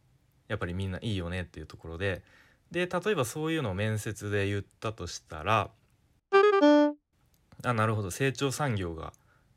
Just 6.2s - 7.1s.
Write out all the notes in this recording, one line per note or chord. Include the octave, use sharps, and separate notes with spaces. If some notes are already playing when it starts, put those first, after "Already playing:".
G4
G#4
G4
D4